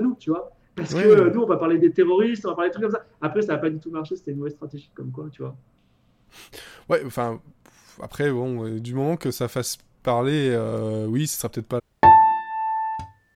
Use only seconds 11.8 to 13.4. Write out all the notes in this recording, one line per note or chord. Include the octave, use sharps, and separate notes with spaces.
A5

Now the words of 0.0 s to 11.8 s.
nous, tu vois. Parce que nous, on va parler des terroristes, on va parler des trucs comme ça. Après, ça n'a pas du tout marché, c'était une mauvaise stratégie, comme quoi, tu vois. Ouais, enfin, après, bon, euh, du moment que ça fasse parler, euh, oui, ce sera peut-être pas